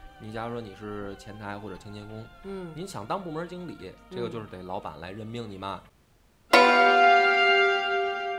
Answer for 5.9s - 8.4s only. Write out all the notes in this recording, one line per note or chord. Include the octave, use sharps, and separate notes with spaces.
B3 F4 G4 F5